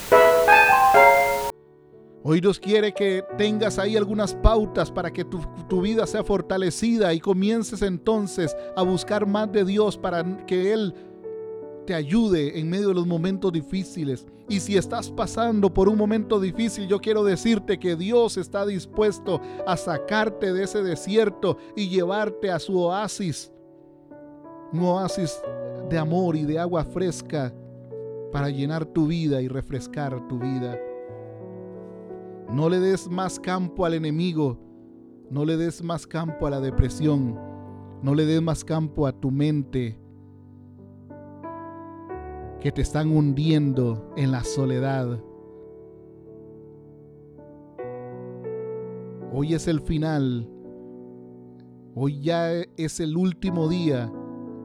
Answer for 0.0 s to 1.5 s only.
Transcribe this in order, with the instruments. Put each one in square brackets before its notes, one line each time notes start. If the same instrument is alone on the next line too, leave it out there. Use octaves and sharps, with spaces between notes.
[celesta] G#4 [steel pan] B4 E5
[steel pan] G#5 A5 [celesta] G6
[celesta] G5 C6
[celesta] G#4 C#5 A#5 [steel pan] F5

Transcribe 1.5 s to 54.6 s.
Hoy Dios quiere que tengas ahí algunas pautas para que tu, tu, vida sea fortalecida y comiences entonces a buscar más de Dios para que Él te ayude en medio de los momentos difíciles. Y si estás pasando por un momento difícil, yo quiero decirte que Dios está dispuesto a sacarte de ese desierto y llevarte a su oasis. Un oasis de amor y de agua fresca para llenar tu vida y refrescar tu vida. No le des más campo al enemigo. No le des más campo a la depresión. No le des más campo a tu mente que te están hundiendo en la soledad. Hoy es el final. Hoy ya es el último día